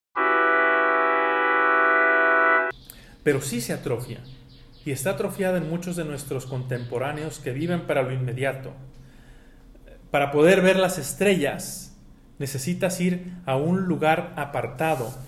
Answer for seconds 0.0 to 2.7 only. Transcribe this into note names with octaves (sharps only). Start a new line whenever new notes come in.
C#4 E4 F#4 G4 B4 E5